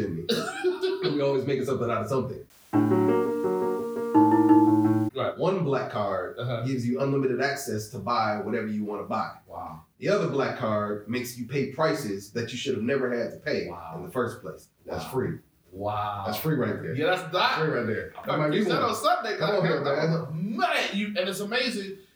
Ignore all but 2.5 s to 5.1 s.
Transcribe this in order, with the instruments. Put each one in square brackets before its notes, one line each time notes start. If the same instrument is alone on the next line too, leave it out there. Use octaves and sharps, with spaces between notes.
[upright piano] A2 [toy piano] D4
[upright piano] F#3
A#3
A#3
F#3
A#3
A#3
A#3
[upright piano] A2 [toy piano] D#4
[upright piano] A#3 [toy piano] E4
[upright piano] A2 [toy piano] D#4
[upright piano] A2
A2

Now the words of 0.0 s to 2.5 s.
in me. we always making something out of something.